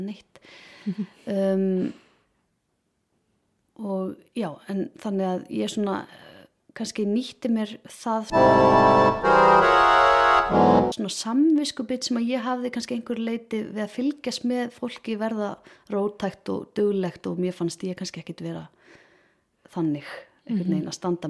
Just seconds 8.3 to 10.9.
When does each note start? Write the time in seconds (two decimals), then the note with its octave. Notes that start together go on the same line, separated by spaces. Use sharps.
8.32 G#2 C3 G3 A3 E4 A5
9.23 E3 G3 F#4 G#4 A#4 C5
9.61 F4 G#4 A#4 C#5 E5 F#5
10.50 G#2 B2 D3 E3 F#3 G#3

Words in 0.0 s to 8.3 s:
neitt. Um, og já, en þannig að ég svona kannski nýtti mér það